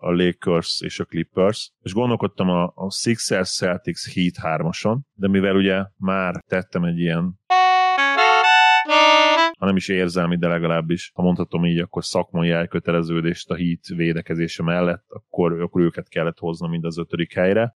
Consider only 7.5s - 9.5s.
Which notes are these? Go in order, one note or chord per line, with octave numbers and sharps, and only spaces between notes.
F#4
C#4
F#4 A4 F5
F#5 A5
D4 D#4
E4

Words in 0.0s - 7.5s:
Lakers és a Clippers. És gondolkodtam a, a Sixers, Celtics, Heat hármason, de mivel ugye már tettem egy ilyen